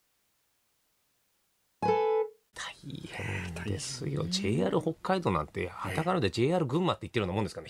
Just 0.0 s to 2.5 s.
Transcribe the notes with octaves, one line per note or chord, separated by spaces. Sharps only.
A4 B4 G#5